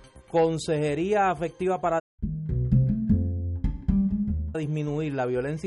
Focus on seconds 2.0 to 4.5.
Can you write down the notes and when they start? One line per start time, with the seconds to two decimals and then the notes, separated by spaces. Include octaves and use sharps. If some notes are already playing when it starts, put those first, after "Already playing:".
2.22 D#3
2.49 B1
2.72 C3
2.89 A3
3.09 F2
3.64 D4
3.88 G3
4.10 G#3
4.27 D#2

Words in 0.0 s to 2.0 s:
Consejería Afectiva para